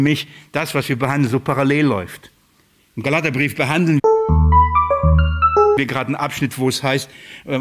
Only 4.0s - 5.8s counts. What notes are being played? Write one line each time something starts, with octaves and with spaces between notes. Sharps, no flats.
A4
D#2
B5
D6
C#5
D#2
F6
E6
G#4